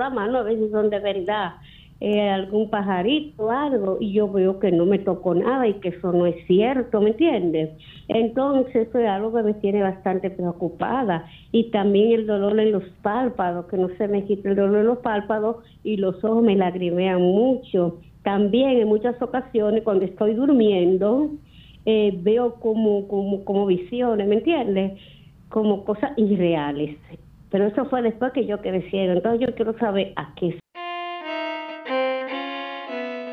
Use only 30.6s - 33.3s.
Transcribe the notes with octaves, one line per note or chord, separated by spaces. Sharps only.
F4
D#4 E5
C4
C#4 F4
B3 E5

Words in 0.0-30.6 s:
la mano, a veces son de verdad. Eh, algún pajarito, algo, y yo veo que no me tocó nada y que eso no es cierto, ¿me entiendes? Entonces eso es algo que me tiene bastante preocupada. Y también el dolor en los párpados, que no se me quita el dolor en los párpados y los ojos me lagrimean mucho. También en muchas ocasiones cuando estoy durmiendo eh, veo como, como, como visiones, ¿me entiendes? Como cosas irreales. Pero eso fue después que yo crecí. Entonces yo quiero saber a qué